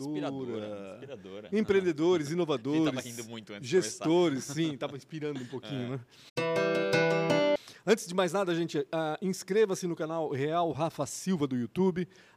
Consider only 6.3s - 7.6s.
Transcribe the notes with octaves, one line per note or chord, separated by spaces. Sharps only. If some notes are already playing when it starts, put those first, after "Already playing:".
E3
G3
D4
E3
G3
D4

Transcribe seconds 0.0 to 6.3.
Inspiradora, inspiradora. Empreendedores, inovadores. Ele tava rindo muito antes de Gestores, sim, tava inspirando um pouquinho, né?